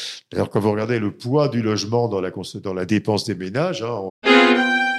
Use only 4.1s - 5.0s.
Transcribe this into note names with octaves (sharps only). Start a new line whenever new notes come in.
B3 C4 F4 G#4
G5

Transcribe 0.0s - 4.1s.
D'ailleurs, quand vous regardez le poids du logement dans la, dépense des ménages, hein, en